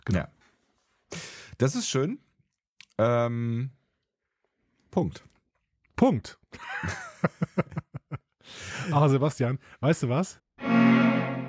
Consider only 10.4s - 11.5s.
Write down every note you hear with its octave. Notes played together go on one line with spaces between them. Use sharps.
C3 F3 A#3 C#4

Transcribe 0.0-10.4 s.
Genau. Ja. Das ist schön. Ähm, Punkt. Punkt. Aber Sebastian, weißt du was?